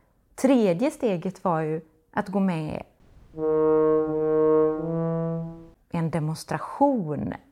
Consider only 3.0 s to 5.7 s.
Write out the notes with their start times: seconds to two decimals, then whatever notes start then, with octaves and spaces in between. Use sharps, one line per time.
3.36 D#3
4.07 D#3
4.78 E3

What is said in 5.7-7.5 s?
i en demonstration,